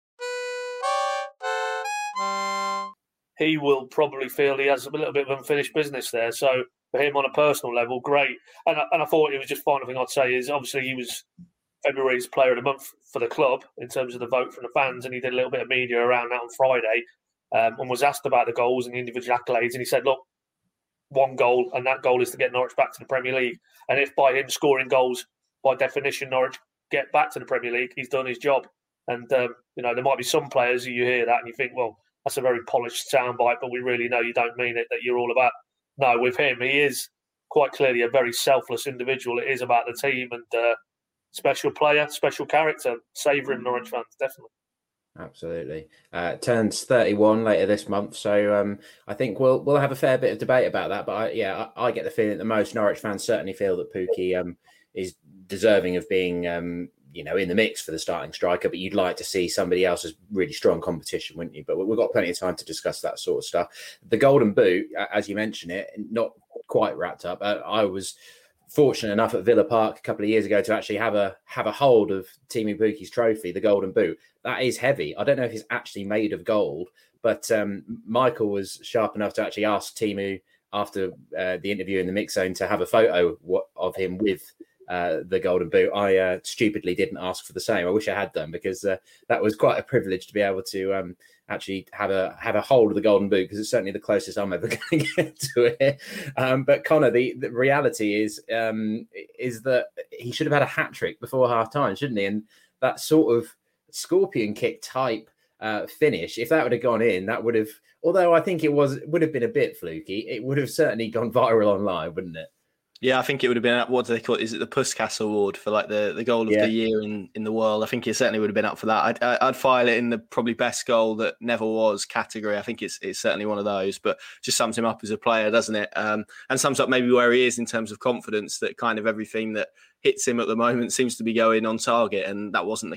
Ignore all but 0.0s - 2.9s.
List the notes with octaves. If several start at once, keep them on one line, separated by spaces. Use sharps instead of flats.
B4
C#5 D5 G5
A4 C5 F#5
G#5
G3 C6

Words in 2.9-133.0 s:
he will probably feel he has a little bit of unfinished business there. So for him on a personal level, great. And and I thought it was just final thing I'd say is obviously he was February's player of the month for the club in terms of the vote from the fans, and he did a little bit of media around that on Friday, um, and was asked about the goals and the individual accolades, and he said, "Look, one goal, and that goal is to get Norwich back to the Premier League, and if by him scoring goals, by definition, Norwich get back to the Premier League, he's done his job." And um, you know, there might be some players who you hear that and you think, "Well, that's a very polished soundbite," but we really know you don't mean it. That you're all about. No, with him, he is quite clearly a very selfless individual. It is about the team and. Uh, special player, special character, savouring Norwich fans, definitely. Absolutely. Uh, turns 31 later this month, so um, I think we'll we'll have a fair bit of debate about that. But I, yeah, I, I, get the feeling that most Norwich fans certainly feel that Pukki um, is deserving of being um, you know in the mix for the starting striker. But you'd like to see somebody else's really strong competition, wouldn't you? But we've got plenty of time to discuss that sort of stuff. The Golden Boot, as you mentioned it, not quite wrapped up. Uh, I was fortunate enough at Villa Park a couple of years ago to actually have a have a hold of Teemu Pukki's trophy, the Golden Boot. That is heavy. I don't know if it's actually made of gold, but um, Michael was sharp enough to actually ask Teemu after uh, the interview in the mix zone to have a photo of him with uh, the Golden Boot. I uh, stupidly didn't ask for the same. I wish I had done because uh, that was quite a privilege to be able to um, actually have a have a hold of the Golden Boot because it's certainly the closest I'm ever going to get to it. Um, but Connor, the, the reality is um, is that he should have had a hat trick before half time, shouldn't he? And that sort of scorpion kick type uh, finish, if that would have gone in, that would have. Although I think it was would have been a bit fluky, it would have certainly gone viral online, wouldn't it? Yeah, I think it would have been what do they call it? Is it the Puskas Award for like the, the goal of yeah. the year in, in the world? I think it certainly would have been up for that. I'd, I'd file it in the probably best goal that never was category. I think it's it's certainly one of those, but just sums him up as a player, doesn't it? Um, and sums up maybe where he is in terms of confidence. That kind of everything that hits him at the moment seems to be going on target, and that wasn't the